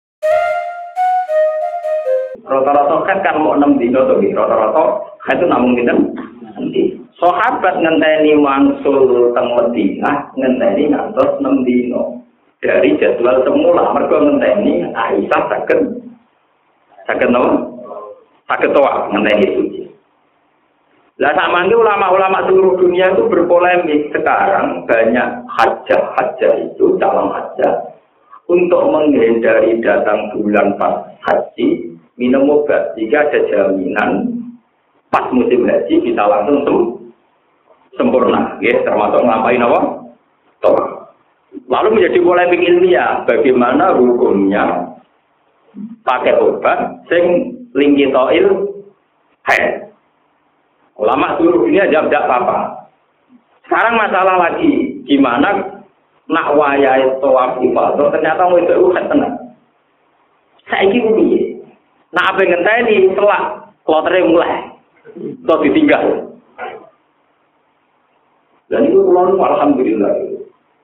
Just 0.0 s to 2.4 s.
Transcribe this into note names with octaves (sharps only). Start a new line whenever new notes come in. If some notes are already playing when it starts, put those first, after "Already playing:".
D#5
F5
F#5
D#5
F5
D#5
C5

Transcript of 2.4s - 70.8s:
Rata-rata kan kan mau 6 dino to rata-rata itu namung dinten nanti. Sahabat ngenteni wangsul teng Madinah ngenteni ngantos 6 dino. Dari jadwal semula mergo ngenteni Aisyah sakit sakit napa? Sakit toa ngenteni suci. Lah sama ulama-ulama seluruh dunia itu berpolemik sekarang banyak hajah-hajah itu calon hajah untuk menghindari datang bulan pas haji minum obat. Jika ada jaminan pas musim haji bisa langsung sem sempurna. Ya termasuk ngapain apa? Lalu menjadi polemik ilmiah bagaimana hukumnya pakai obat sing lingki toil head ulama seluruh dunia jawab tidak apa-apa. Sekarang masalah lagi gimana nak wayai tawaf ifadah ternyata mau itu kan tenang. Saiki piye? Nak apa ngenteni telak klotere mulai. Atau ditinggal. Dan itu ulama alhamdulillah.